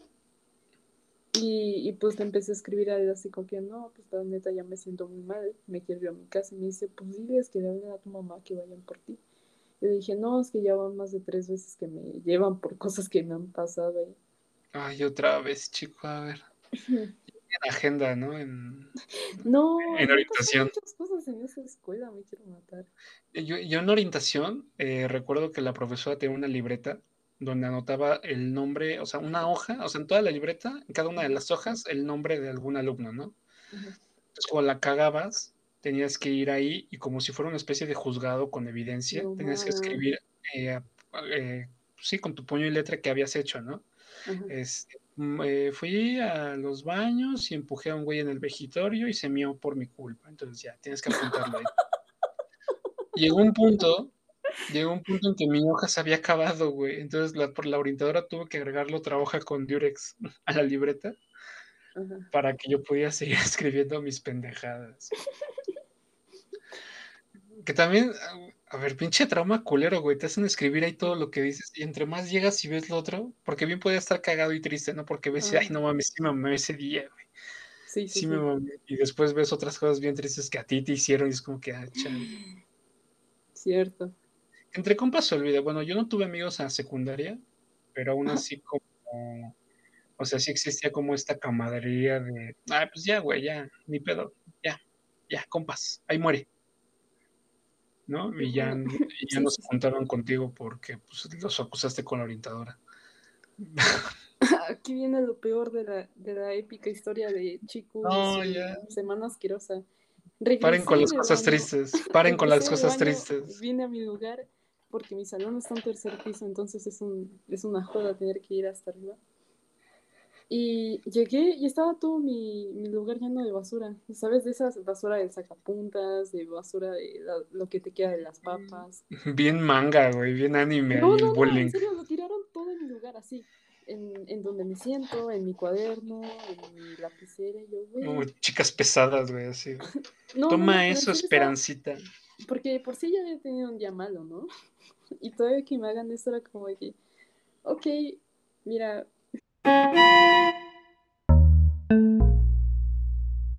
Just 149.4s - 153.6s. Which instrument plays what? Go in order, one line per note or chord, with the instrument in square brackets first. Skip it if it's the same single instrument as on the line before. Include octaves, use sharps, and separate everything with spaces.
[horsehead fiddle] C#4
F4 B5
[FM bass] D#2
A3
A#1